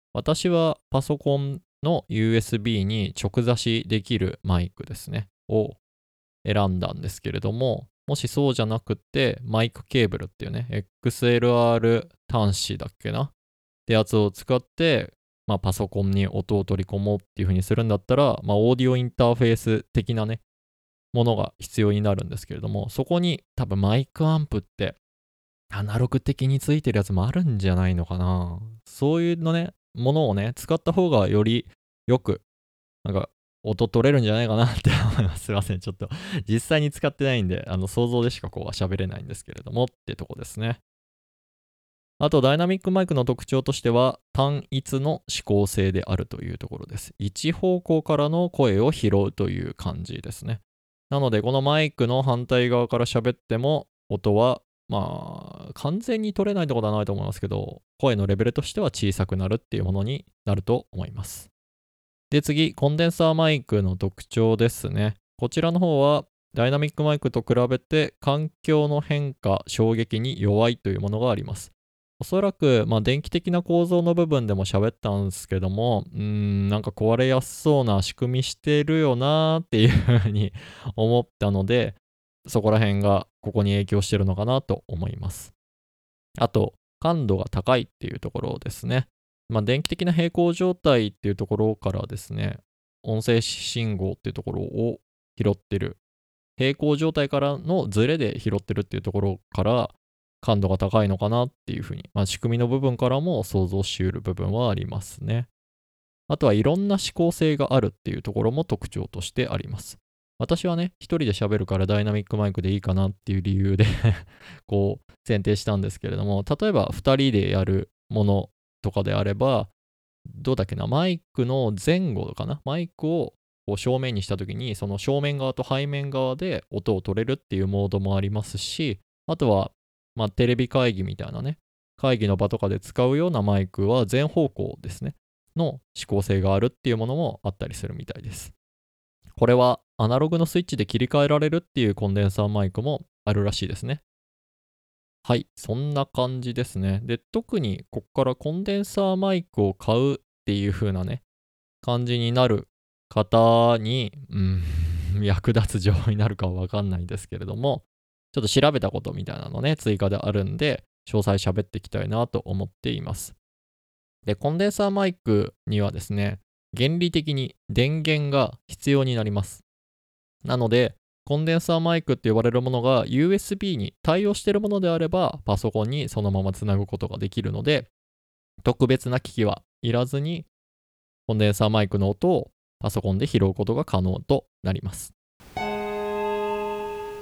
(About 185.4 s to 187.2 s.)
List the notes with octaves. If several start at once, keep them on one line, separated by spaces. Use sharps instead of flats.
G#3 G#4 F#5 A5